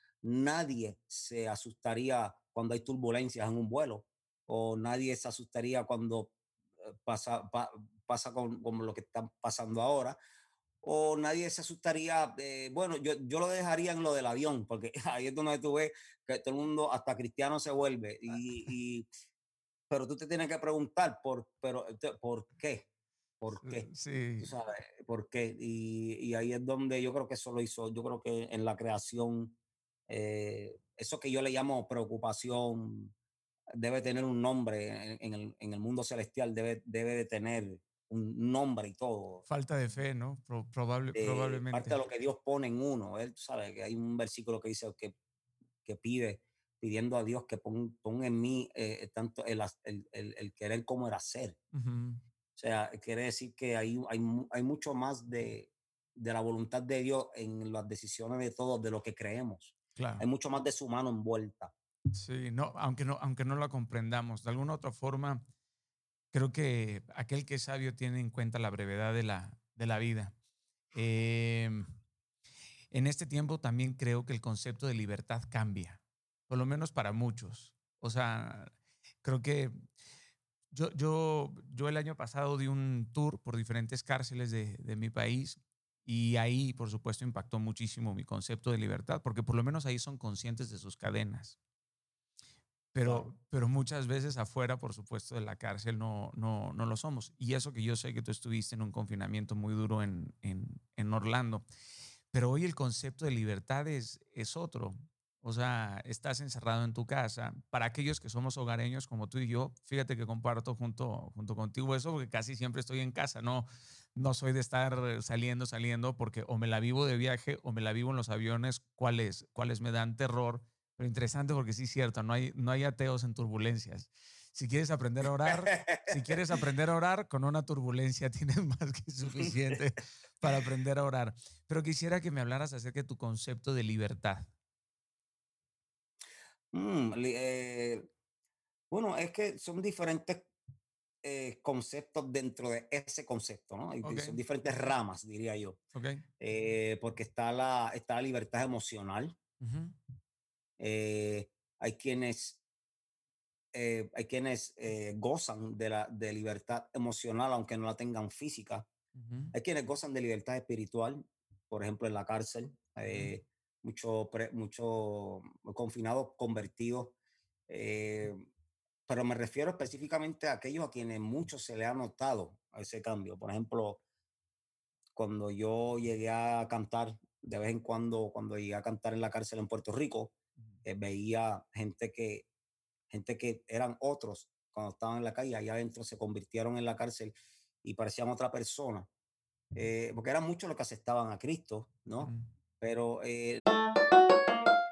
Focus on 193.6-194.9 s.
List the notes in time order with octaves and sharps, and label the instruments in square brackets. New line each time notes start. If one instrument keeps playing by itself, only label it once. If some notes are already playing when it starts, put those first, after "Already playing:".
[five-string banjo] A3
D5
F#4
C#5
A#3
F5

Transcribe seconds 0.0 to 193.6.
nadie se asustaría cuando hay turbulencias en un vuelo o nadie se asustaría cuando eh, pasa, pasa con, lo que está pasando ahora o nadie se asustaría, eh, bueno, yo, yo lo dejaría en lo del avión, porque ahí es donde tú ves que todo el mundo, hasta cristiano se vuelve, y, pero tú te tienes que preguntar por, pero, ¿por qué? ¿Por qué? Sí. sabes, ¿Por qué? Y, y, ahí es donde yo creo que eso lo hizo, yo creo que en la creación eh, eso que yo le llamo preocupación debe tener un nombre en, el, en el, mundo celestial, debe, debe de tener un nombre y todo. Falta de fe, ¿no? probable, eh, probablemente. Parte de lo que Dios pone en uno. Él sabe que hay un versículo que dice que, que pide, pidiendo a Dios que ponga en mí eh, tanto el, el, el, querer como el hacer. O sea, quiere decir que hay, hay, hay mucho más de, de la voluntad de Dios en las decisiones de todos, de lo que creemos. Hay mucho más de su mano envuelta. Sí, no, aunque no, aunque no la comprendamos, de alguna otra forma, creo que aquel que es sabio tiene en cuenta la brevedad de la, de la vida. Em, en este tiempo también creo que el concepto de libertad cambia, por lo menos para muchos. O sea, creo que yo, yo, yo el año pasado di un tour por diferentes cárceles de, de mi país y ahí, por supuesto, impactó muchísimo mi concepto de libertad, porque por lo menos ahí son conscientes de sus cadenas. Pero, pero muchas veces afuera, por supuesto, de la cárcel no, no, no lo somos. Y eso que yo sé que tú estuviste en un confinamiento muy duro en, en, en Orlando. Pero hoy el concepto de libertad es, es otro. O sea, estás encerrado en tu casa. Para aquellos que somos hogareños como tú y yo, fíjate que comparto junto, junto contigo eso porque casi siempre estoy en casa. No, no soy de estar saliendo, saliendo, porque o me la vivo de viaje o me la vivo en los aviones, cuáles, cuáles me dan terror. Pero interesante porque sí es cierto, no hay, no hay ateos en turbulencias. Si quieres aprender a orar, si quieres aprender a orar, con una turbulencia tienes más que suficiente para aprender a orar. Pero quisiera que me hablaras acerca de tu concepto de libertad. Mm, eh, bueno, es que son diferentes eh, conceptos dentro de ese concepto, ¿no? Son diferentes ramas, diría yo. Eh, porque está la, está la libertad emocional. Eh, hay quienes, hay quienes gozan de la de libertad emocional, aunque no la tengan física. Hay quienes gozan de libertad espiritual, por ejemplo, en la cárcel. Muchos mucho confinados convertidos pero me refiero específicamente a aquellos a quienes mucho se le ha notado ese cambio. Por ejemplo, cuando yo llegué a cantar, de vez en cuando, cuando llegué a cantar en la cárcel en Puerto Rico, eh, veía gente que, gente que eran otros cuando estaban en la calle, allá adentro se convirtieron en la cárcel y parecían otra persona. Eh, porque eran muchos los que aceptaban a Cristo, ¿no? Pero eh,